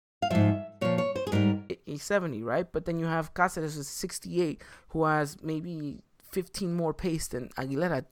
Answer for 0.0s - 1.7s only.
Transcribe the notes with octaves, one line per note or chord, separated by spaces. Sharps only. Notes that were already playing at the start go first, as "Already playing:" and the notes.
F5
G#2 F3 E5
A#2 F3 C#5
C#5
C5
G#4
G#2 G3 A#4